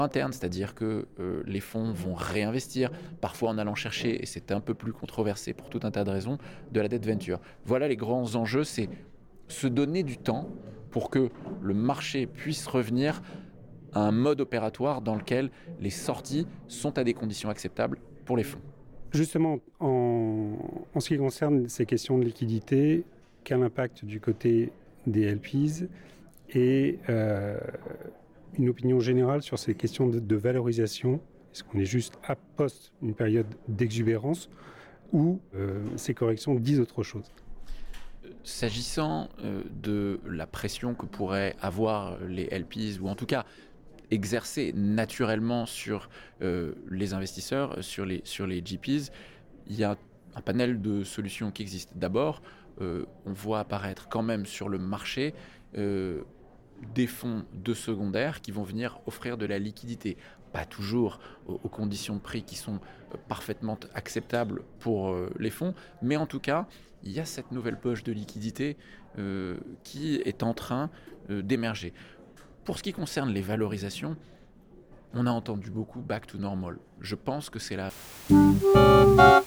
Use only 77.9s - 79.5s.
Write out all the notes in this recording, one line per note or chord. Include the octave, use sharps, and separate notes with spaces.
G#1 G3 D4
G4
C2 A#2 G#3 C#4 D5
C#4 F#4 F5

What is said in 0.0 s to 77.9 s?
internes, c'est-à-dire que euh, les fonds vont réinvestir, parfois en allant chercher, et c'est un peu plus controversé pour tout un tas de raisons, de la dette venture. Voilà les grands enjeux, c'est se donner du temps pour que le marché puisse revenir à un mode opératoire dans lequel les sorties sont à des conditions acceptables pour les fonds. Justement, en, en ce qui concerne ces questions de liquidité, quel impact du côté des LPs et euh, une opinion générale sur ces questions de, valorisation. Est-ce qu'on est juste à post une période d'exubérance ou euh, ces corrections disent autre chose? S'agissant euh, de la pression que pourraient avoir les LPs, ou en tout cas exercer naturellement sur les investisseurs, sur les, sur les GPs, il y a un panel de solutions qui existent. D'abord, on voit apparaître quand même sur le marché des fonds de secondaire qui vont venir offrir de la liquidité. Pas toujours aux, conditions de prix qui sont euh, parfaitement acceptables pour euh, les fonds, mais en tout cas, il y a cette nouvelle poche de liquidité euh, qui est en train d'émerger. Pour ce qui concerne les valorisations, on a entendu beaucoup back to normal. Je pense que c'est la